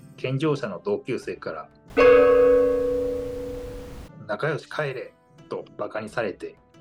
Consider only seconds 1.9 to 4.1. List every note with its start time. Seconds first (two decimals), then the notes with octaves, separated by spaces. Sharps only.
1.97 C#4 A#4 B4 D5 C#6 G#6